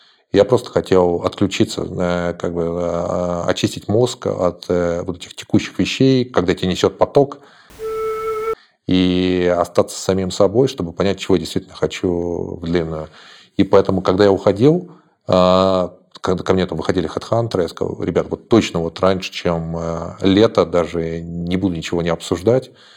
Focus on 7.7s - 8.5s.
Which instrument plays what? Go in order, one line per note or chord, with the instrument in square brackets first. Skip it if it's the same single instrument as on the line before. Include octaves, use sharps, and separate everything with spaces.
[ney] A4